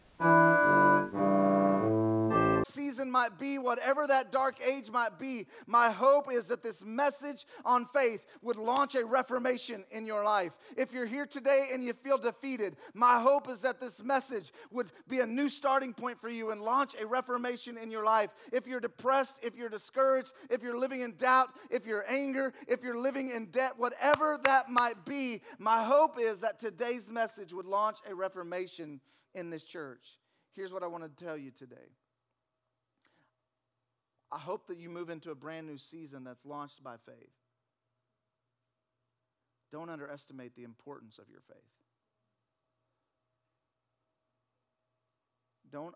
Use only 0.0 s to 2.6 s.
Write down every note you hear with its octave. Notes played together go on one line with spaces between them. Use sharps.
E3 D4 E4 B4
G1
G2 C#3 E3 A3
A2
A1 G4 C5 A5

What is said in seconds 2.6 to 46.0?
season might be, whatever that dark age might be, my hope is that this message on faith would launch a reformation in your life. If you're here today and you feel defeated, my hope is that this message would be a new starting point for you and launch a reformation in your life. If you're depressed, if you're discouraged, if you're living in doubt, if you're anger, if you're living in debt, whatever that might be, my hope is that today's message would launch a reformation in this church here's what I want to tell you today. I hope that you move into a brand new season that's launched by faith. Don't underestimate the importance of your faith. Don't